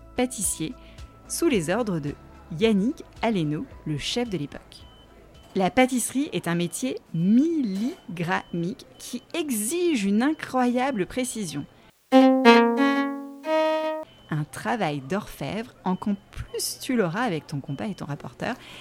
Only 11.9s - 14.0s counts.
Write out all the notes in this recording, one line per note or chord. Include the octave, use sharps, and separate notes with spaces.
C4
A#3
C#4
D#4